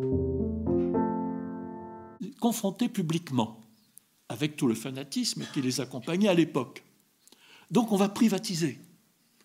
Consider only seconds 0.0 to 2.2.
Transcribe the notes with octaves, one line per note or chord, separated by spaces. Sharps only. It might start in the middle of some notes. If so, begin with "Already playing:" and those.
Already playing: C3
E2
A3
F3 C4
A3 C4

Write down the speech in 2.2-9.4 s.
confronter publiquement avec tout le fanatisme qui les accompagnait à l'époque. Donc on va privatiser